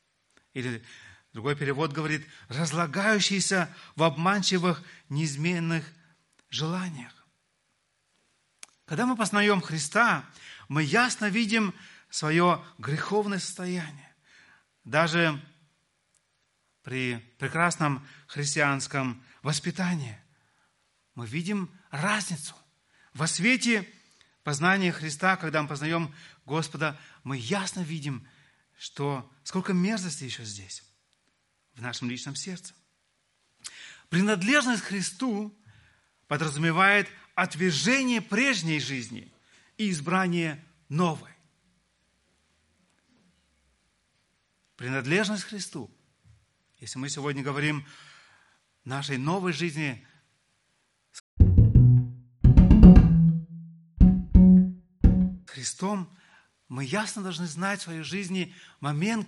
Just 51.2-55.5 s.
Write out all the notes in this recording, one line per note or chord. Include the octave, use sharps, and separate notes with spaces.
F#2
A2
B2
B2
F#3
A3
F#3
E3
F#3
F#3
F#3